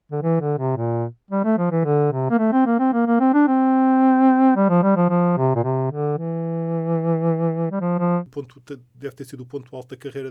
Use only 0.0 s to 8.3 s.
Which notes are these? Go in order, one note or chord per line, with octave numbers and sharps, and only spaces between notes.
D3
E3
D3
C3
A#2
G3
A3
F3
E3
D3
C3
A#3
A3
C4
A#3
C4
A#3
A#3
C4
D4
C4
G3
F3
G3
F3
F3
C3
A#2
C3
D3
E3
G3
F3
F3